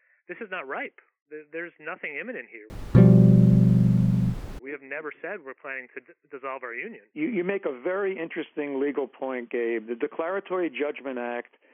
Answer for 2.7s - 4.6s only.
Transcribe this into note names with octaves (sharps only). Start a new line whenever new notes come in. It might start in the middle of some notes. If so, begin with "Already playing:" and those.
B2 F3 G3